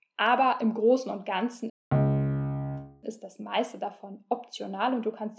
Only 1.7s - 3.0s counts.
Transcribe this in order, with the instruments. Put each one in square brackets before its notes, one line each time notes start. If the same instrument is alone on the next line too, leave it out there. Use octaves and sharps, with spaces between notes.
[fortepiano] C#2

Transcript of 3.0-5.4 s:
ist das meiste davon optional und du kannst